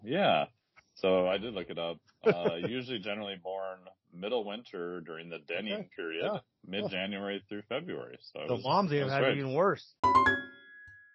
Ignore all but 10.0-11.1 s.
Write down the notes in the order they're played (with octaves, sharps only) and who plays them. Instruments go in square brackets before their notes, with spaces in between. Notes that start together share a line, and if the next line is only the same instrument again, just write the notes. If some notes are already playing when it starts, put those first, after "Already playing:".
[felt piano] B5
C6
G#6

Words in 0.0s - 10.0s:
Yeah. So I did look it up. Uh, usually generally born middle winter during the denning Okay. period, Yeah. mid January through February. So The was- moms even have it even worse.